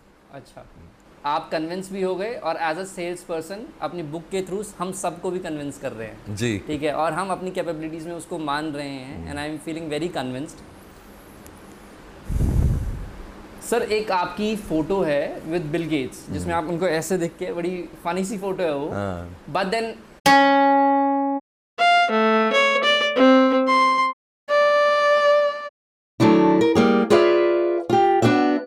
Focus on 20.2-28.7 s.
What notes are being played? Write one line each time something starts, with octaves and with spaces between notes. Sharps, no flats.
C#4
F5
A3
C#5
D5
C4
C6
D5
D#3 F#3 A3 D4 E4
A#4
G3 A#3 G#4
F4 G#4 B4 D5 E5 F5
F4 G4
B3 D4 F#4 G4 E5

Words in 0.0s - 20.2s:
अच्छा। आप कन्विंस भी हो गए और एज अ सेल्स पर्सन अपनी बुक के थ्रू हम सबको भी कन्विंस कर रहे हैं। जी। ठीक है? और हम अपनी कैपेबिलिटीज़ में उसको मान रहे हैं and I am feeling very convinced sir एक आपकी फ़ोटो है विद बिल गेट्स जिसमें आप उनको ऐसे देख के बड़ी फनी सी फ़ोटो है वो। हाँ। बट देन